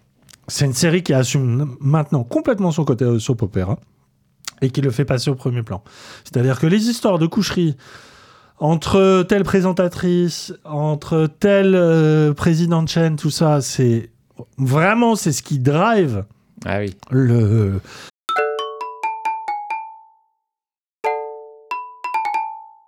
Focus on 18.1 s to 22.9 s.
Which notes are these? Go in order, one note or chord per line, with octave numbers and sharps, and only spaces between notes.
E6
A4 D5 F#5 F#6
C#6
B5
A5
A5
G#5
A5
A4 D5 F#5 A5
B5
B5
A5
G#5
A5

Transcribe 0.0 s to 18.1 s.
c'est une série qui assume maintenant complètement son côté euh, soap opéra et qui le fait passer au premier plan. C'est-à-dire que les histoires de coucherie entre telle présentatrice, entre tel euh, président de chaîne, tout ça, c'est vraiment c'est ce qui drive Ah oui. le,